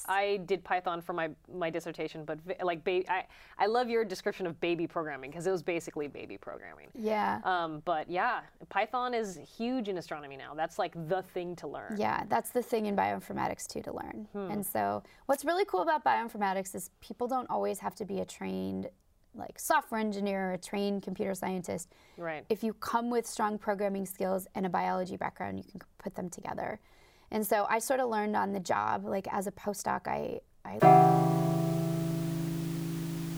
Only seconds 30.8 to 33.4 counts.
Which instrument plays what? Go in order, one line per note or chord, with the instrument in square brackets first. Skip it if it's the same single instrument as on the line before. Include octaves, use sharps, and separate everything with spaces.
[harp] C#3 E3 G4 [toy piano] D#5 F#5